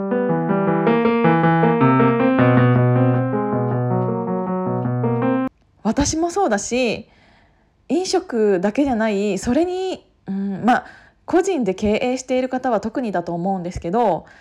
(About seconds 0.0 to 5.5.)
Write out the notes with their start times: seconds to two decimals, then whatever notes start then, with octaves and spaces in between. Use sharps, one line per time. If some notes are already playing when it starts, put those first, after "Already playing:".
Already playing: G3
0.11 B3
0.29 E3
0.49 G3
0.67 E3
0.87 A#3
1.05 A#3
1.24 E3
1.43 E3
1.63 A#3
1.81 C3
2.00 A#3
2.20 C4
2.38 B2
2.57 B2
2.76 B2
2.96 C4
3.14 C4
3.33 G#3
3.52 B2
3.71 B2
3.90 F#3
4.08 A#3
4.27 F#3
4.46 F#3
4.66 B2
4.85 B2
5.03 A#3
5.22 C4